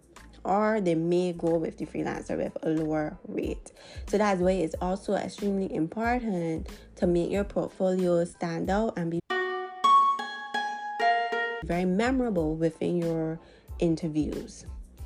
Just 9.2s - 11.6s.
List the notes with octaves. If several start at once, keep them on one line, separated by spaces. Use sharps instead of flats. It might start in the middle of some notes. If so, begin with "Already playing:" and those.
F#4 D6
C#6
G#5
G#5
A#4 F5
A#4